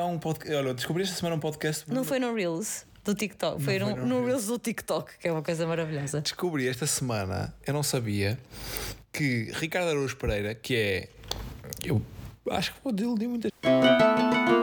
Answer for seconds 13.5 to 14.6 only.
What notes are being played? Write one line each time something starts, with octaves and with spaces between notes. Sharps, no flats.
C3 E4 C#6
B3 F#5 G5
A3 A4 E5
B3 A5
B4 F#5
A#3 F4